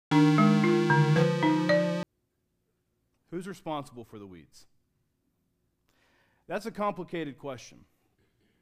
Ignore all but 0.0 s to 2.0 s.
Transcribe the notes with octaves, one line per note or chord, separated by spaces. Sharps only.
D#3 D4
G#3
F4
D3
F3 B4
D#4
D5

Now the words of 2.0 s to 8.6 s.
Who's responsible for the weeds? That's a complicated question.